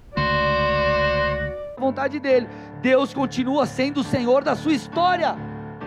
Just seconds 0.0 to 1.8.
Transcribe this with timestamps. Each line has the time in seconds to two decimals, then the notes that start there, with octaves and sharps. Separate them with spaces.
0.17 C#2 D3 A3 F#4 C5 D5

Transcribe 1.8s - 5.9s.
vontade dEle, Deus continua sendo o Senhor da sua história.